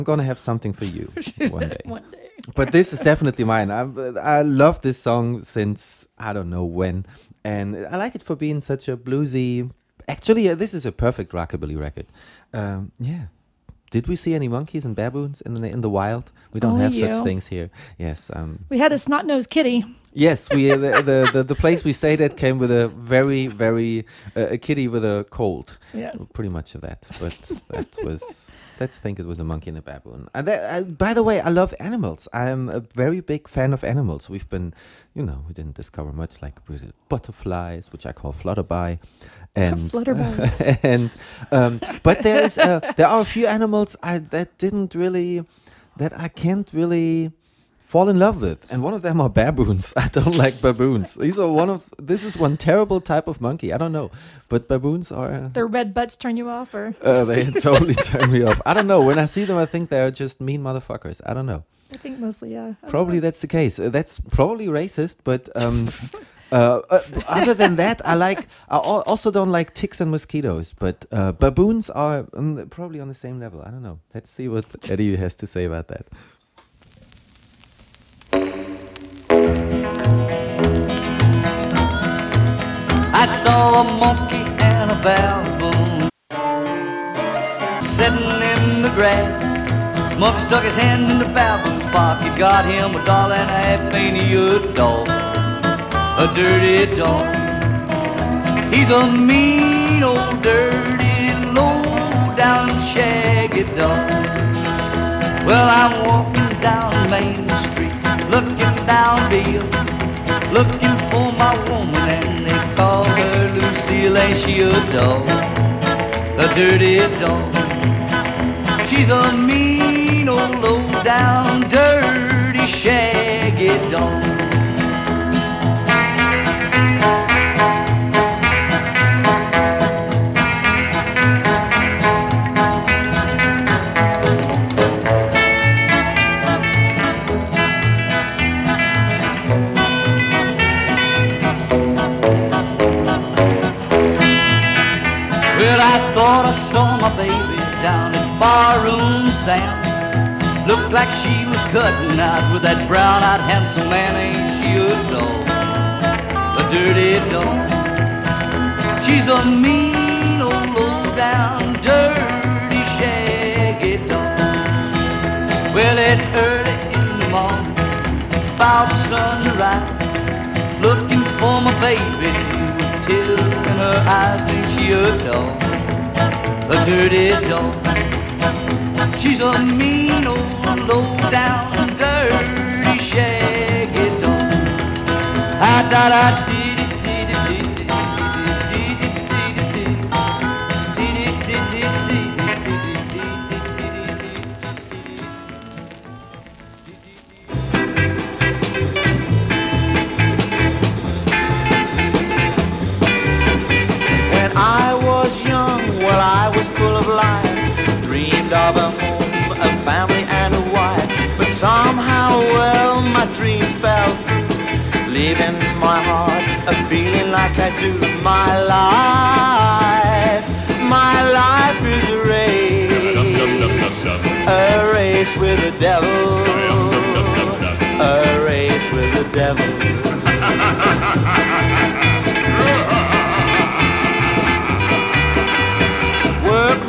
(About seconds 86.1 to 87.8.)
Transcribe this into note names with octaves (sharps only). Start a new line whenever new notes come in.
D3 D#3 D4
F3
G#3 A3 D#4 E4 D5 D#5
D#5 F5
G3 G#3 C#4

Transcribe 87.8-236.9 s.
sitting in the grass. Monkey stuck his hand in the baboon's pocket, got him a dollar and a half, he a dog? A dirty dog. He's a mean old dirty, low down shaggy dog. Well, I'm walking down Main Street, looking down Bill, looking for my woman, and they call her Lucille, ain't she a dog? A dirty dog. She's a mean old low down dirty shaggy dog. Barroom Sam. Looked like she was cutting out with that brown-eyed handsome man, ain't she a dog? A dirty dog. She's a mean old low-down, dirty, shaggy dog. Well, it's early in the morning, about sunrise, looking for my baby with tears in her eyes, ain't she a dog? A dirty dog. She's a mean old low down dirty shaggy dog. I da da dee dee dee dee dee dee dee dee dee dee When I was young, well, well, my dreams fell through. Leaving my heart a feeling like I do. My life, my life is a race. A race with the devil. A race with the devil. Work